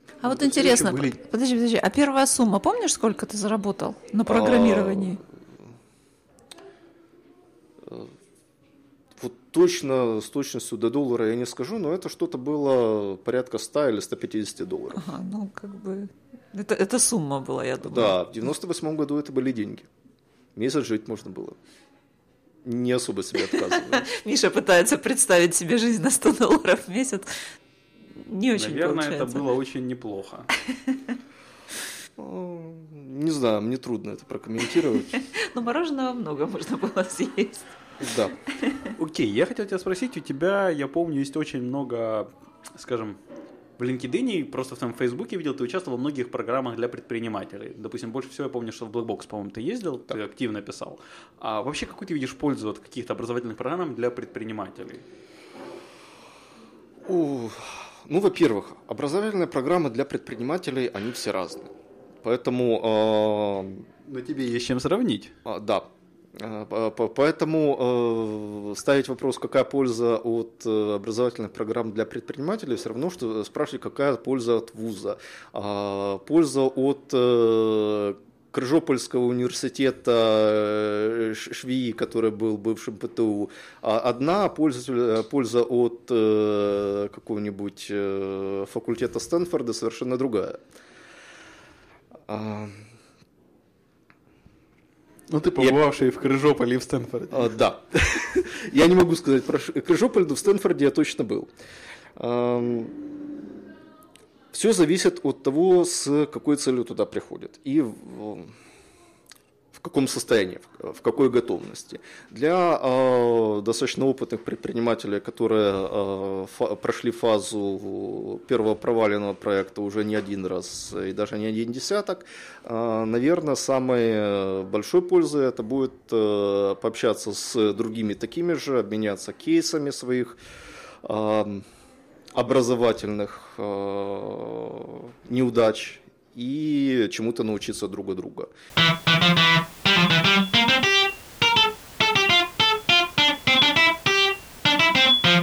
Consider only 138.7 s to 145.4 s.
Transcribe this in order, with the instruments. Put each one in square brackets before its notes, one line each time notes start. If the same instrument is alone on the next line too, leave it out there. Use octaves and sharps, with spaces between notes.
[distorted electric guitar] E3
E3
F3
E3
G3
F3
E3
G3
A#3
C4
G4
A#4
A4
A4
G4
F4
A4
F4
D4
C4
D4
E4
G4
D4
E4
C4
F3